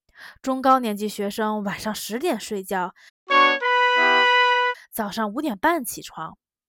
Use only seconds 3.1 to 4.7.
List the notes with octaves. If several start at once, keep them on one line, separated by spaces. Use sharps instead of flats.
B3 D4 F#4 C#5 C#6
B4 B5
B3 E4 G4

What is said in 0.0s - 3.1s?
中高年级学生晚上十点睡觉，